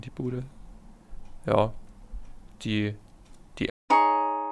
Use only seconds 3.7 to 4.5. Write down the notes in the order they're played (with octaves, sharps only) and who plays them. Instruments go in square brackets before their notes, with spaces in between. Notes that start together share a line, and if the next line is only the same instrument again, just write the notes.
[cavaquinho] D#4 G#4 C#5 C#6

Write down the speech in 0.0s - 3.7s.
die Bude. Ja, die, die